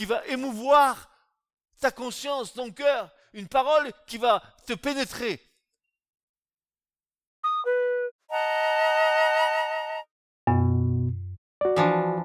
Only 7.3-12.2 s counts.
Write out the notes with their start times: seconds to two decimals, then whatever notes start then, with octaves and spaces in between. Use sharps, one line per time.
7.43 D#6
7.65 B4
8.31 D#5 F#5 A5 A#5
10.47 F#2 B2
11.61 F#4 D5
11.76 E3 F3 D4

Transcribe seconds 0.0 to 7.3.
émouvoir ta conscience, ton cœur, une parole qui va te pénétrer.